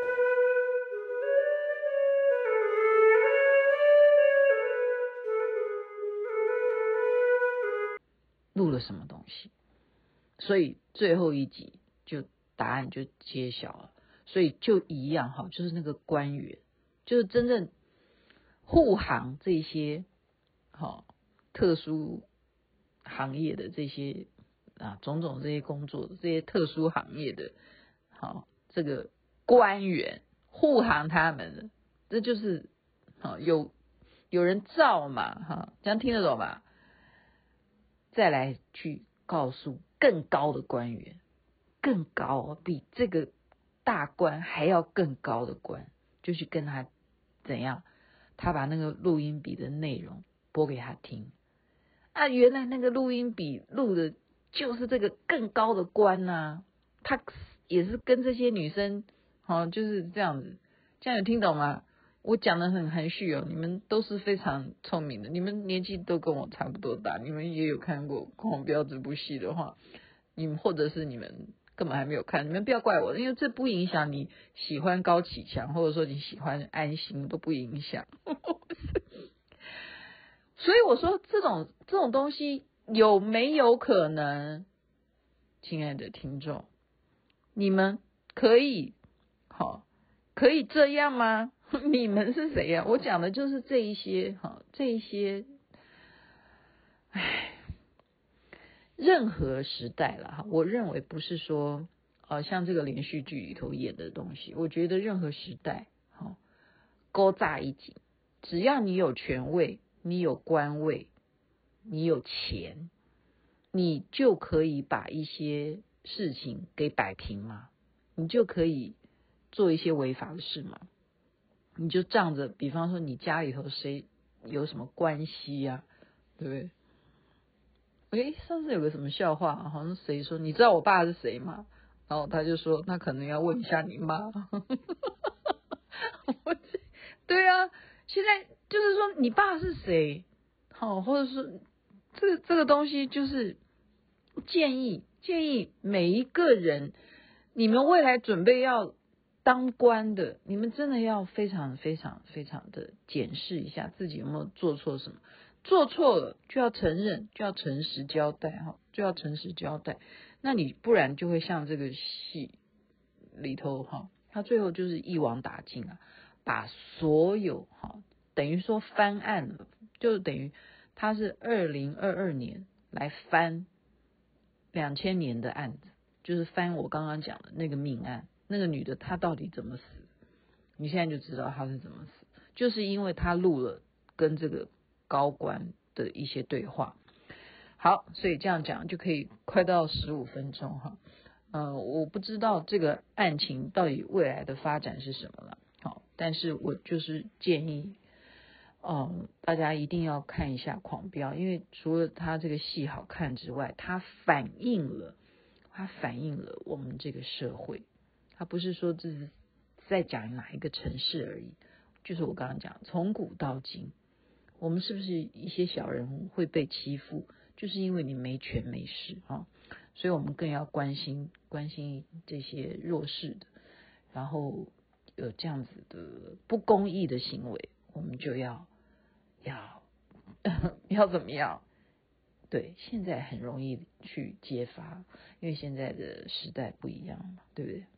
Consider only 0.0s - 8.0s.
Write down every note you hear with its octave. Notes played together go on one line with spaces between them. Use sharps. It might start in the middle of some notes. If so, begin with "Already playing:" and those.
Already playing: B4
G#4
B4
C#5
D5
C#5
B4
A4
G#4
A4
B4
C#5
D5
C#5
A4
B4
A4
B4
G#4
G#4
B4
A4
B4
A4
B4
B4
G#4